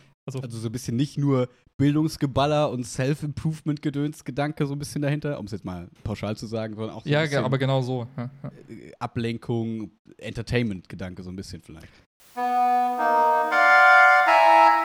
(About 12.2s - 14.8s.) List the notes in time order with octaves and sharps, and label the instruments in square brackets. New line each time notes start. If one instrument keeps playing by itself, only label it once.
[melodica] B3
A#3 D#4
D5 F5 F#5 C6
E4 E5 G#5 A#5